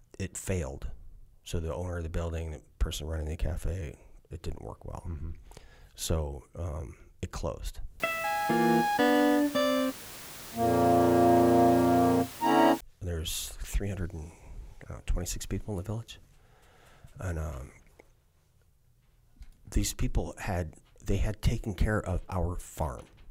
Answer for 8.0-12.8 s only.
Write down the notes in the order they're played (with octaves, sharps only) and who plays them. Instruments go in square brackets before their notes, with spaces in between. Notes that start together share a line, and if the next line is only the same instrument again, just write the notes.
[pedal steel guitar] E5
[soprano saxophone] G#5
[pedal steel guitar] E3 A#3 F4
[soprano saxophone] B3 [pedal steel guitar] D4
[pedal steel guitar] C4 [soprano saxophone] D5
[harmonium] F2 A#2 A#3
D3 B3 C#4 E4 A#5